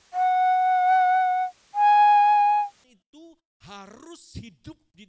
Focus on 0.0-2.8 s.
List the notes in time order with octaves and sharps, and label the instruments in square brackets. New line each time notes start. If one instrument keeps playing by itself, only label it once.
[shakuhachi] F#5
G#5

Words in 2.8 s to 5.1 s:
itu harus hidup di